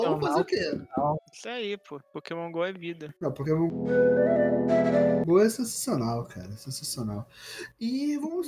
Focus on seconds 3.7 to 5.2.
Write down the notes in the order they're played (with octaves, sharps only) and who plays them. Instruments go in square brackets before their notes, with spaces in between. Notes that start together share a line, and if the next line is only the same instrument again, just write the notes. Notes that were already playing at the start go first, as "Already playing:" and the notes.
Already playing: [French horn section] F2 C3 F3 G#3 B3
[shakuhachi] B4
D5
E5
D5
E5
E5
D5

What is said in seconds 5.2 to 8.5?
GO é sensacional, cara. é Sensacional. E vamos